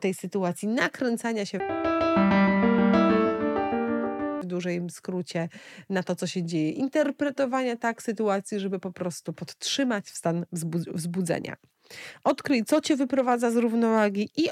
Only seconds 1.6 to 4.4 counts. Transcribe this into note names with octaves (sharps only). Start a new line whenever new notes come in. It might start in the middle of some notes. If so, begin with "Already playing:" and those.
Already playing: G4
E4
E4
E4
G3
G3
G3
A#3
G3
E4
A3
A3
D4
G4
A#3
D4
G4
D4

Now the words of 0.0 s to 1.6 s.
tej sytuacji, nakręcania się